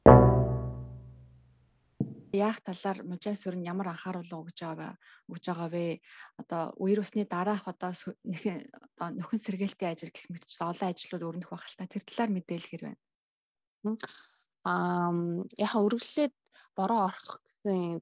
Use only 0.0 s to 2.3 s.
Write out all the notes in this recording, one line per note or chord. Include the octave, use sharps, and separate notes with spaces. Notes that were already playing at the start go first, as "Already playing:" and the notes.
C2 B2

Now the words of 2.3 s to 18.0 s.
яах талаар мужаас ер нь ямар анхааруулга өгж байгаа өгж байгаа вэ? Одоо үер усны дараах одоо одоо нөхөн сэргээлтийн ажил гэх мэт олон ажлууд өрнөх байх л та тэр талаар мэдээлгэр байна. Аа яхаа үргэлжлээд бороо орох гэсэн